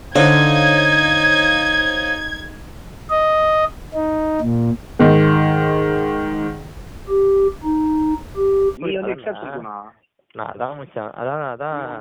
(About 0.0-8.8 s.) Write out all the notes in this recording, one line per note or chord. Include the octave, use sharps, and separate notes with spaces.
D3 D#4 C5 C#5 F5 G#6
D#5
D#4
A#2
G#2 D#3
G4
D#4
G4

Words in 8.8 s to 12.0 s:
நீ வந்து. எக்ஸப்ஷன் நான் அதான் மச்சான் அதான் அதான்.